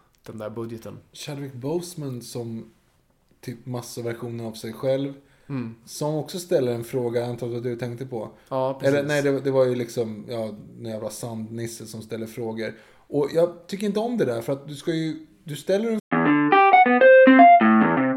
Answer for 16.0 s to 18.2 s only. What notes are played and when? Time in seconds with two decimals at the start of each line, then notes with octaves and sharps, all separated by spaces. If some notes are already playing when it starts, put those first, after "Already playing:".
16.12 E2
16.26 D3
16.52 G4
16.73 F#5
16.86 B3
17.01 C5
17.27 C4
17.39 F5
17.61 A2
17.81 E2
17.97 C3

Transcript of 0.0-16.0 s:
den där budgeten. Chadwick Boseman som typ massaversionen av sig själv. Mm. Som också ställer en fråga, jag antar att du tänkte på. Ja, precis. Eller nej, det, det var ju liksom, ja, en jävla sandnisse som ställer frågor. Och jag tycker inte om det där, för att du ska ju, du ställer en